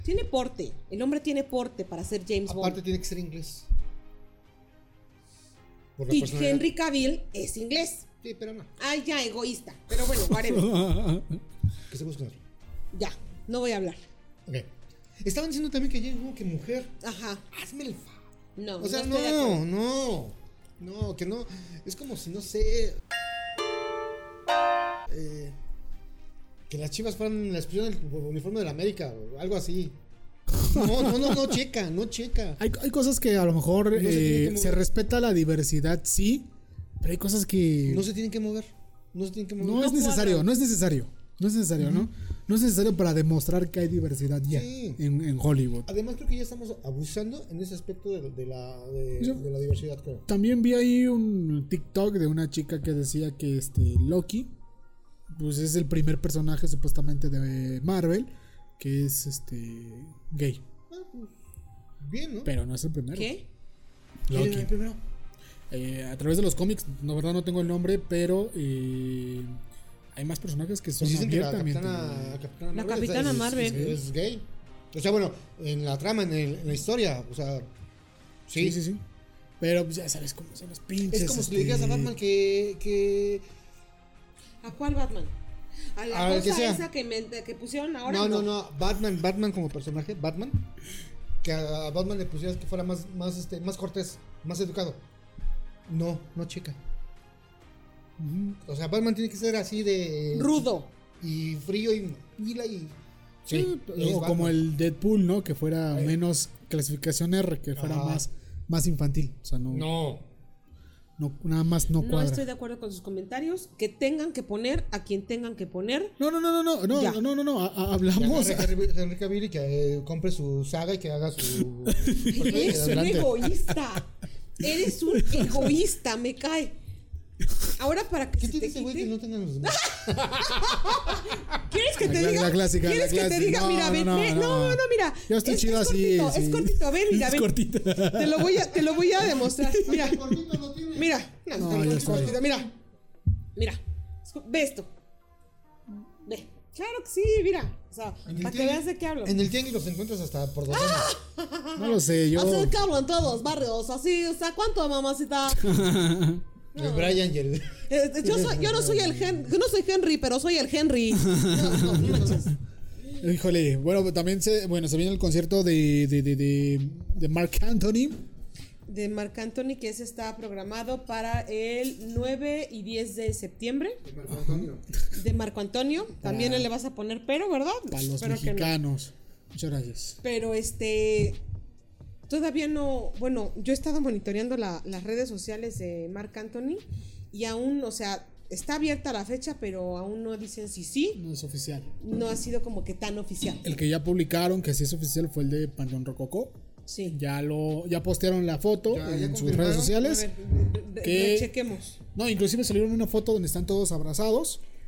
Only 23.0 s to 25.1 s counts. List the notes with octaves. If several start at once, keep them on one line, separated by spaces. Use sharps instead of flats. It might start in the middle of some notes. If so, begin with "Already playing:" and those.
F5 G#6 A#6 F7
F4 G#4 A4 D5 D6
D4 F4 D5 D#5 F5 G5 A#5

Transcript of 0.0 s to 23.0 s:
Tiene porte. El hombre tiene porte para ser James Aparte Bond. tiene que ser inglés. Y. Henry Cavill es inglés. Sí, pero no. Ay, ya, egoísta. Pero bueno, whatever. Que se busque otro. ya, no voy a hablar. Ok. Estaban diciendo también que James Bond, que mujer. Ajá. Hazme el fa. No, O sea, no, no. No, que no. Es como si, no sé.